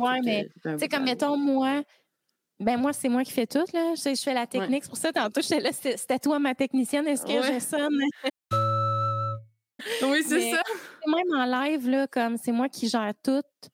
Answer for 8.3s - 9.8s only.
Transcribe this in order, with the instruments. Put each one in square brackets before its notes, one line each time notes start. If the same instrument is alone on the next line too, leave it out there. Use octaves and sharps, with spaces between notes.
[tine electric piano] A2 C#5 [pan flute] E6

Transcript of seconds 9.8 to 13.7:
oui, c'est ça. Même en live, là, comme c'est moi qui gère tout.